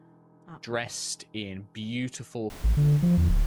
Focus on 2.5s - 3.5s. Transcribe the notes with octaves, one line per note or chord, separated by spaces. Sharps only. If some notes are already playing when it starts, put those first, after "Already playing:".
A1
D3
F3
E2
D1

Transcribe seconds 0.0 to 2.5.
Ah. dressed in beautiful,